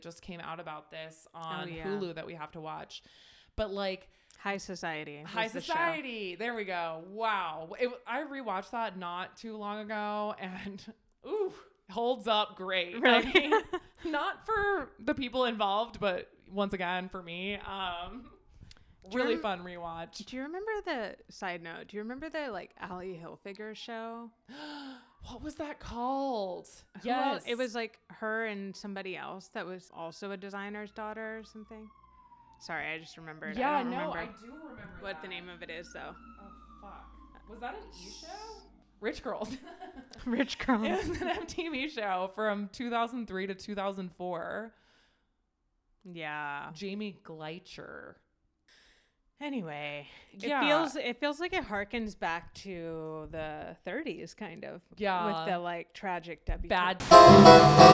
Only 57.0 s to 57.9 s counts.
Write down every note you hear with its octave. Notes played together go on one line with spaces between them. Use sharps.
E4 F4 G#4 C5 D#5
C#2 G#2 G3
E4 F#4 G#4 B4 E5
D3
G#2 E3 A3 F#4 G4